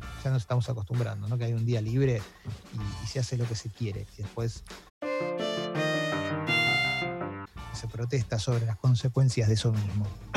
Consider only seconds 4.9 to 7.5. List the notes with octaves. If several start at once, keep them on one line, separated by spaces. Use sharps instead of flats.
D4 C5
F3
A3 D5
F3
D#3 D#5
D4
G2
D#3
A#2 F5
C2
C2
F3
G2